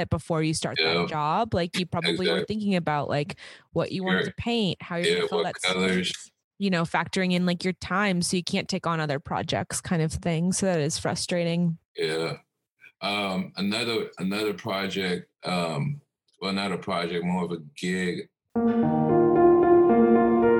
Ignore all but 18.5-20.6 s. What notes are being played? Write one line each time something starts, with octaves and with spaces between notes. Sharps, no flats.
A#3
D#3
F4
F4
F4
A#3
F4
A#4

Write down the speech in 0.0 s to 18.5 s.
it before you start yeah. that job. Like you probably exactly. were thinking about like what you wanted to paint, how you're yeah, going to fill that colors. You know, factoring in like your time so you can't take on other projects kind of thing. So that is frustrating. Yeah. Um, another, another project, um, well, not a project, more of a gig